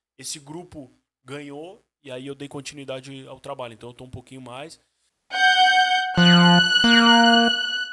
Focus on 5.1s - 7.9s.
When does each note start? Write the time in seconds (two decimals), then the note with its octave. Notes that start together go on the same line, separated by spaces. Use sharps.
5.33 F#5 G6
6.18 F3 F#6
6.84 A#3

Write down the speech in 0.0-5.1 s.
esse grupo ganhou, e aí eu dei continuidade ao trabalho. Então eu estou um pouquinho mais.